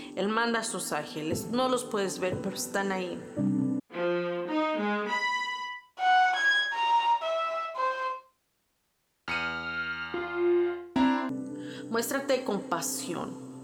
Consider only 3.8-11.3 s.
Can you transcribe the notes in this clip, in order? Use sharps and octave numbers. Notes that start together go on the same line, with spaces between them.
F3
D#4
G#3
B5
F#5
G#6
A#5
E5
C5
E2 F6 C#7 D#7
F4
C4 D4 E4 A#5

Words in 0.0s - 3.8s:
Él manda a sus ángeles. No los puedes ver, pero están ahí.